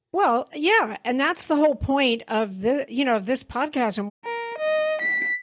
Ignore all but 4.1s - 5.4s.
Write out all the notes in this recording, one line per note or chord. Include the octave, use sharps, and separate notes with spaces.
A#4
D#5
B6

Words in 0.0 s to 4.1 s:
Well, yeah, and that's the whole point of the you know of this podcast and